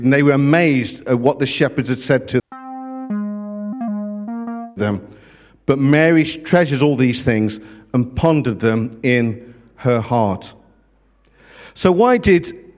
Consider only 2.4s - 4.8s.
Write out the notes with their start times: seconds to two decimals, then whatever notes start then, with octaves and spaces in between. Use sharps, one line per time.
2.52 C4
3.10 G#3
3.73 C4
3.81 A#3
3.88 G#3
4.28 A#3
4.47 A#3